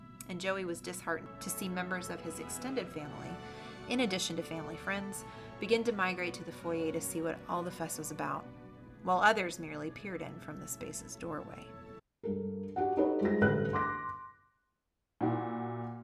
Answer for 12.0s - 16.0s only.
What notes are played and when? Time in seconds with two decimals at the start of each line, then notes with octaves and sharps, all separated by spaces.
12.23 G2 A4 A#4
12.76 D4 F#4 G4 F#5
12.97 D#4 F#4 G4 A4 B4 C#5
13.21 G3 G#3 F4 C5 A#6
13.41 A1 G2 D3 A4 B4 F#6
13.73 C6 D6 A#6
15.21 A#2 E4 F#4